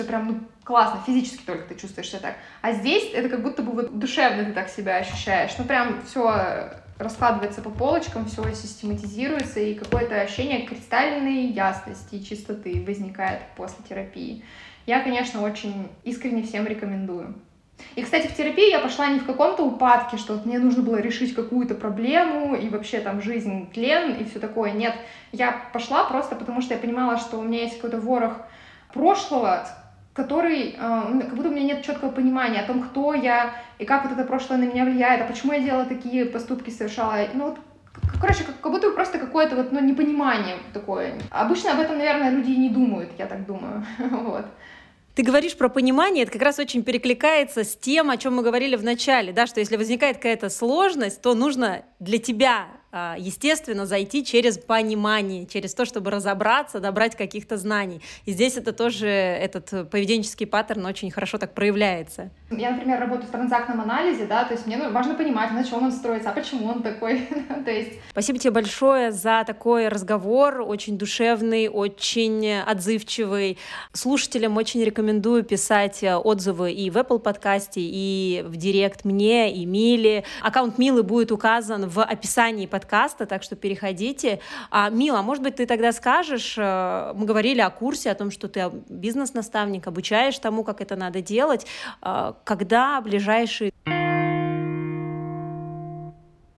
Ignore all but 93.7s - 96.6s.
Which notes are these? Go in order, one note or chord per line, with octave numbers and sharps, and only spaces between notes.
D#3 F4